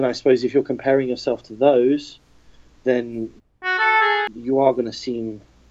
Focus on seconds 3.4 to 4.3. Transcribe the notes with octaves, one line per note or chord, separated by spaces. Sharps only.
F#4
A4
G#4